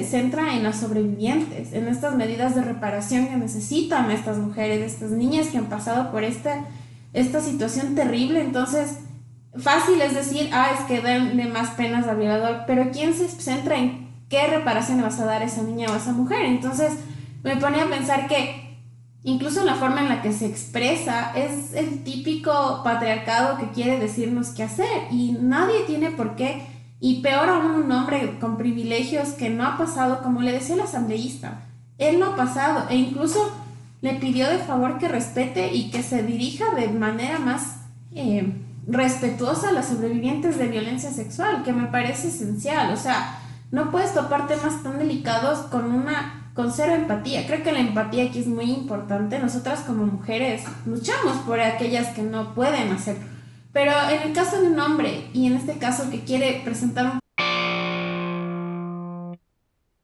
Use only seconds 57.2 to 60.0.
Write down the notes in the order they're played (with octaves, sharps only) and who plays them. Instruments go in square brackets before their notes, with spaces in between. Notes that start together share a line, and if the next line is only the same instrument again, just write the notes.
[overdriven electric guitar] F3 D5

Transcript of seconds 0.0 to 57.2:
centra en las sobrevivientes, en estas medidas de reparación que necesitan estas mujeres, estas niñas que han pasado por esta, esta situación terrible. Entonces, fácil es decir, ah, es que denle más penas al violador, pero ¿quién se centra en qué reparación le vas a dar a esa niña o a esa mujer? Entonces, me ponía a pensar que incluso la forma en la que se expresa es el típico patriarcado que quiere decirnos qué hacer y nadie tiene por qué, y peor aún un hombre con privilegios que no ha pasado, como le decía el asambleísta, él no ha pasado e incluso le pidió de favor que respete y que se dirija de manera más eh, respetuosa a las sobrevivientes de violencia sexual, que me parece esencial, o sea, no puedes topar temas tan delicados con una con cero empatía. Creo que la empatía aquí es muy importante. Nosotras como mujeres luchamos por aquellas que no pueden hacerlo. Pero en el caso de un hombre, y en este caso que quiere presentar un